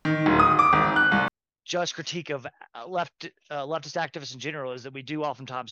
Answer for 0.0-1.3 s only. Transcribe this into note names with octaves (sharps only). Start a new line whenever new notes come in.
D#3
D1
D#6
D6
G#1
F#6
C2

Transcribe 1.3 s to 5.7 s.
just critique of uh, left uh, leftist activists in general is that we do oftentimes